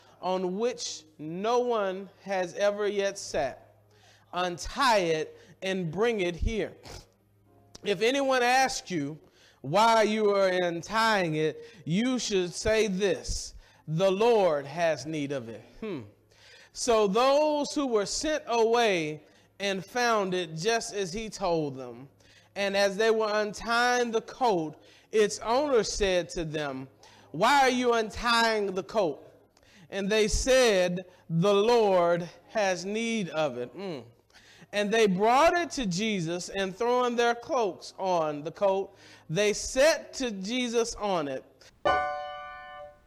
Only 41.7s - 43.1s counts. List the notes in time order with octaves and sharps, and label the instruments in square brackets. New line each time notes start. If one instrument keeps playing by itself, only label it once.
[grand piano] D5 F#5 C6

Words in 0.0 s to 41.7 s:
on which no one has ever yet sat. Untie it and bring it here. If anyone asks you why you are untying it, you should say this The Lord has need of it. Hmm. So those who were sent away and found it just as he told them. And as they were untying the coat, its owner said to them, Why are you untying the coat? And they said, The Lord has need of it. Mm. And they brought it to Jesus, and throwing their cloaks on the coat, they set to Jesus on it.